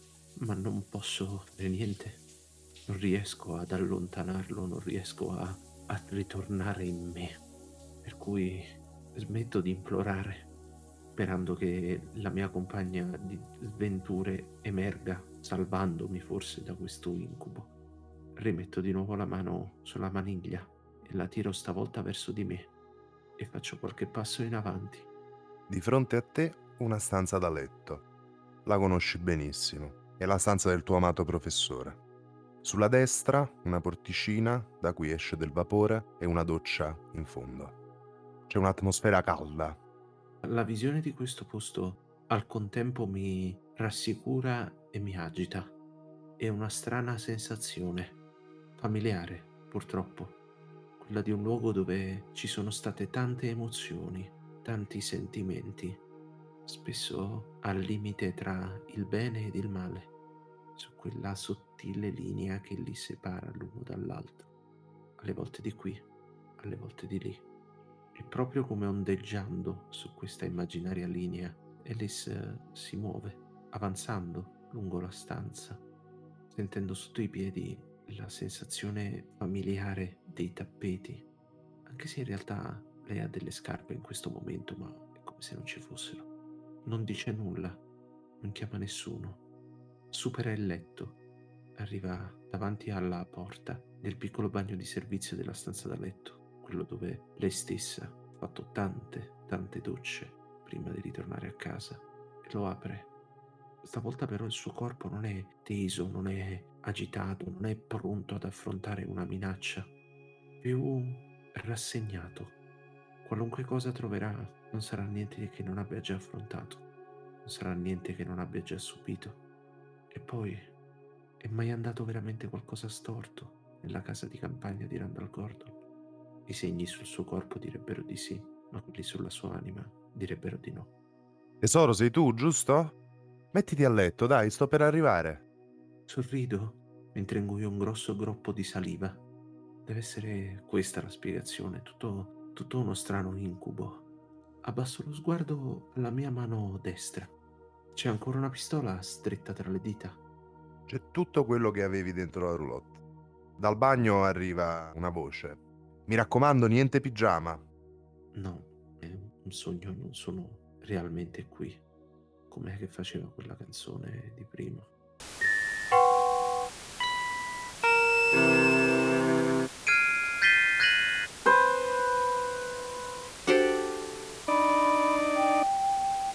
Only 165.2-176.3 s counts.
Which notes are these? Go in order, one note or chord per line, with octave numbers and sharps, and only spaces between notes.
A6 A#6
B4 F#5 G5 C6 C#6
B5 B6
A#4 E7
C3 E3
F6 G#6 C7 D7 D#7
G6 A6 B6 C7 D#7 G7
F#6 G#6 A#6 D#7 F#7
B4 C5
D4 F#4 G4 A4 C5 F#5
D4 D#4 D5 B5
G5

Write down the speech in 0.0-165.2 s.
ma non posso fare niente. Non riesco ad allontanarlo, non riesco a, a ritornare in me. Per cui smetto di implorare, sperando che la mia compagna di sventure emerga, salvandomi forse da questo incubo. Rimetto di nuovo la mano sulla maniglia e la tiro stavolta verso di me e faccio qualche passo in avanti. Di fronte a te una stanza da letto. La conosci benissimo. È la stanza del tuo amato professore. Sulla destra una porticina da cui esce del vapore e una doccia in fondo. C'è un'atmosfera calda. La visione di questo posto al contempo mi rassicura e mi agita. È una strana sensazione, familiare purtroppo, quella di un luogo dove ci sono state tante emozioni, tanti sentimenti, spesso al limite tra il bene ed il male su quella sottile linea che li separa l'uno dall'altro, alle volte di qui, alle volte di lì. E proprio come ondeggiando su questa immaginaria linea, Alice si muove, avanzando lungo la stanza, sentendo sotto i piedi la sensazione familiare dei tappeti, anche se in realtà lei ha delle scarpe in questo momento, ma è come se non ci fossero. Non dice nulla, non chiama nessuno. Supera il letto, arriva davanti alla porta del piccolo bagno di servizio della stanza da letto, quello dove lei stessa ha fatto tante, tante docce prima di ritornare a casa, e lo apre. Stavolta però il suo corpo non è teso, non è agitato, non è pronto ad affrontare una minaccia, più rassegnato. Qualunque cosa troverà non sarà niente che non abbia già affrontato, non sarà niente che non abbia già subito. E poi, è mai andato veramente qualcosa storto nella casa di campagna di Randall Gordon? I segni sul suo corpo direbbero di sì, ma quelli sulla sua anima direbbero di no. Tesoro, sei tu, giusto? Mettiti a letto, dai, sto per arrivare. Sorrido mentre inguio un grosso groppo di saliva. Deve essere questa la spiegazione, tutto, tutto uno strano incubo. Abbasso lo sguardo alla mia mano destra c'è ancora una pistola stretta tra le dita. C'è tutto quello che avevi dentro la roulotte. Dal bagno arriva una voce. Mi raccomando, niente pigiama. No, è un sogno, non sono realmente qui. Com'è che faceva quella canzone di prima?